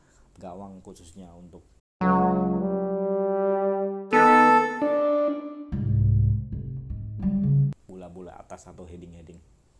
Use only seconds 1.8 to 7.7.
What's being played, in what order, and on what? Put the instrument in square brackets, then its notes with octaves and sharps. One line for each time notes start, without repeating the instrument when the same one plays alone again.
[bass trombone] C#2 [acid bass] F#3
[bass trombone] G3
[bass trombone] D#3 [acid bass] B3 [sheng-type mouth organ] A4
[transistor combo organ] D4
[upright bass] C2 G#2
F1
G#2
F#3 G3
C#3